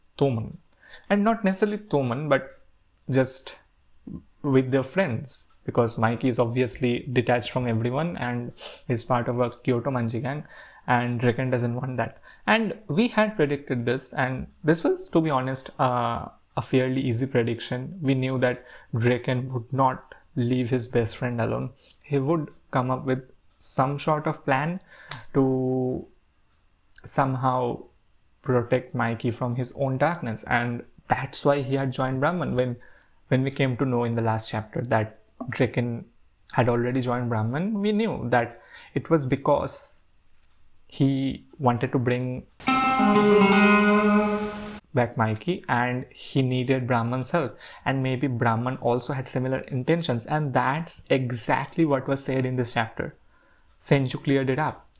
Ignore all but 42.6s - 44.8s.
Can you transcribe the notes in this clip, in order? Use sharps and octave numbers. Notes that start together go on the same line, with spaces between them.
C4
C4
G#3
G#3
G3
G3
G#3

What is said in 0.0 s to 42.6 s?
Toman. And not necessarily Toman, but just with their friends because Mikey is obviously detached from everyone and is part of a Kanto Manji gang and Draken doesn't want that. And we had predicted this and this was to be honest uh, a fairly easy prediction. We knew that Draken would not leave his best friend alone. He would come up with some sort of plan to somehow protect Mikey from his own darkness and that's why he had joined Brahman when when we came to know in the last chapter that Draken had already joined Brahman, we knew that it was because he wanted to bring